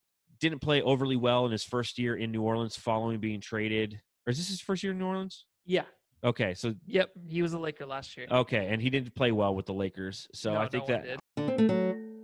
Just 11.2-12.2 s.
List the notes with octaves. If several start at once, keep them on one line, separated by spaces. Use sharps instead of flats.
D3
C4
A3
F#3